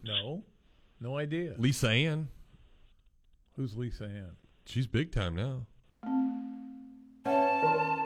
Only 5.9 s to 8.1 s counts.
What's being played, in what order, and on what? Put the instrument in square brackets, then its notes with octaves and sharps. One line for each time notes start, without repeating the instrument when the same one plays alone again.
[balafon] A3 C4
[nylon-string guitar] C#4 [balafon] B4 E5 F#5 [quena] A5
[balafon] D#3 C6 [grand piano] A#4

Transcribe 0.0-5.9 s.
No, no idea. Lisa Ann. Who's Lisa Ann? She's big time now.